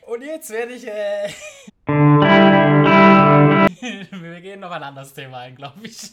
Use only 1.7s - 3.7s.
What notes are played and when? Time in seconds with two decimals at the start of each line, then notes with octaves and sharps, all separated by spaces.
1.89 D3
2.22 G3 E4
2.53 D3
2.86 G3 E4
3.19 D3
3.51 G3 E4